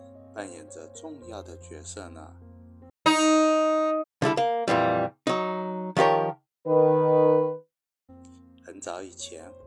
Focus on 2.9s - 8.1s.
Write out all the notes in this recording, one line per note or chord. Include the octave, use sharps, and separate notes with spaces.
D#4
D3 G3 E4 A4
A#3
F2 A#2 E3 G3
F#3 D#4
D#3 F3 G4 A#4 C#5
D#3 B4